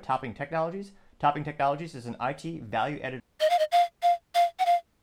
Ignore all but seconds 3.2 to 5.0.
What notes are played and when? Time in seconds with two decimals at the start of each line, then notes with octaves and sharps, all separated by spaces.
3.40 D#5
3.50 F5
3.59 D#5
3.72 F5
4.03 F5
4.35 F5
4.59 F#5
4.66 F5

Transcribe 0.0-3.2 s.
Topping Technologies. Topping Technologies is an IT value-added